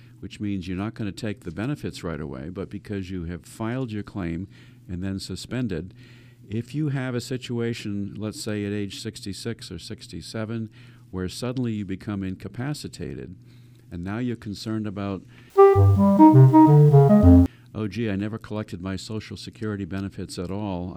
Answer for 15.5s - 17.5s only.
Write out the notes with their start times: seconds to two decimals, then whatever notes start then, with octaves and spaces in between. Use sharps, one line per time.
15.58 G4
15.75 G2
15.97 G3
16.19 D#4
16.33 C3
16.52 D#4
16.67 D3
16.91 C#3
17.09 G#3
17.22 F2